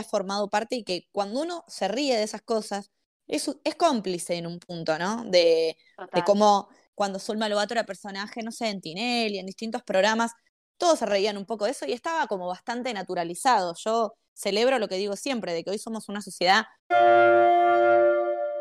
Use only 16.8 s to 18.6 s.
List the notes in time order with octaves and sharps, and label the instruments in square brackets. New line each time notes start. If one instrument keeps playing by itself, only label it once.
[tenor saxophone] F4 [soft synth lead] D5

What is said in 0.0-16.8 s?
ha formado parte y que cuando uno se ríe de esas cosas, es, es cómplice en un punto, ¿no? De, de cómo cuando Zulma Lobato era personaje, no sé, en Tinelli, en distintos programas, todos se reían un poco de eso y estaba como bastante naturalizado. Yo celebro lo que digo siempre, de que hoy somos una sociedad